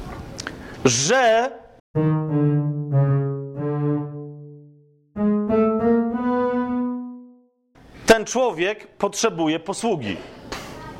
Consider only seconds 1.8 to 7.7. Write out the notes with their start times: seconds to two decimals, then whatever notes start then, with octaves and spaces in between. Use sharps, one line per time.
1.95 D#3
2.29 D3
2.92 C#3
3.55 D3
5.16 G#3
5.48 A3
5.79 A#3
6.11 B3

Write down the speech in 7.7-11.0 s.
ten człowiek potrzebuje posługi.